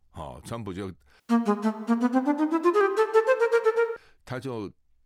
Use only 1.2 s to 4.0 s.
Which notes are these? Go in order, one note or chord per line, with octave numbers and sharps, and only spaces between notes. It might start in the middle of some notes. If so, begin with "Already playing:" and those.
A#3
G#3
A3
A#3
B3
C4
D4
D#4
E4
F4
G#4
G4
A4
A4
C5
A#4
A#4
A4
A#4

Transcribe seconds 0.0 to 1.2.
哦，川普就